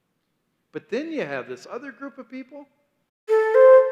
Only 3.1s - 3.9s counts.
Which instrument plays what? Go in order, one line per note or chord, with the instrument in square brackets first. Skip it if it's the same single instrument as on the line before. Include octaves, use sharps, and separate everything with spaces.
[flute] A4
C5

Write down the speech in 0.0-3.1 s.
But then you have this other group of people.